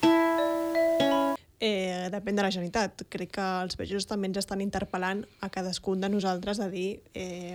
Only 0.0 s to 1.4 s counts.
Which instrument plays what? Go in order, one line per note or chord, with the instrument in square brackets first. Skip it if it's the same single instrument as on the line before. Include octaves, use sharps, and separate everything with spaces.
[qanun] E4 [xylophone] A5
[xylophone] D5
E5
[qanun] C#4
[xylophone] B5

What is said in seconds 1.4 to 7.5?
eh, depèn de la Generalitat. Crec que els pagesos també ens estan interpel·lant a cadascun de nosaltres a dir eh,